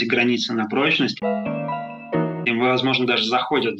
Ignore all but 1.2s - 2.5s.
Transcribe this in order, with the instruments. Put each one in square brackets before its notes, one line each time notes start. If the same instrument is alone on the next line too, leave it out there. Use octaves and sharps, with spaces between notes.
[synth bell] G#3 B4 E5 F5
D#3 A#3 C#4 D5 E7
F5 B5
E7
E3 A#3 D#4 F#4 A#4 C#5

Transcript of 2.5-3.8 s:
и, возможно, даже заходят